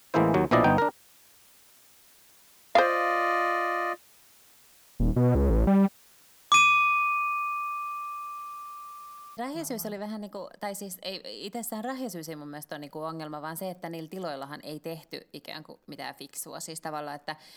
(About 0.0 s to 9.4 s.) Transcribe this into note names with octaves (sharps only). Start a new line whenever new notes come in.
A1 E3 G#3 A#3 E4 C5
D#2 F#3
A#1 B2 F3 E4 D5 D#5
G1 B3 D#4 G5
D4 A#4
F4 C5 D5 D#5 F5
D#1
B2
C#2
A1
G3
D6 D#7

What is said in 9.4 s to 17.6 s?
rähjäisyys oli vähän niin kuin, tai siis ei, itsessään rähjäisyys ei mun mielestä ole niin kuin ongelma, vaan se, että niillä tiloillahan ei tehty ikään kuin mitään fiksua. Siis tavallaan, että